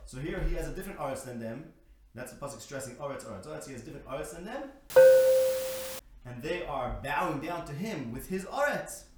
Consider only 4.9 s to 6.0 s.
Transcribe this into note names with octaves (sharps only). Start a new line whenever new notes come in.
C5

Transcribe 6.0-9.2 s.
and they are bowing down to him with his Oretz.